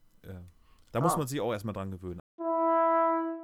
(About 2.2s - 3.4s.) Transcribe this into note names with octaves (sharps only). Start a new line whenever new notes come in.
E4